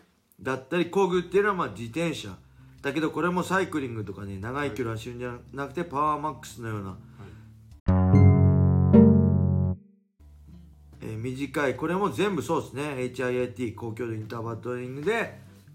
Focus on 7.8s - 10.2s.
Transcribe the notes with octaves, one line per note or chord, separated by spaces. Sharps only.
F#2
G2 C#3 C7
G3 A3 A#4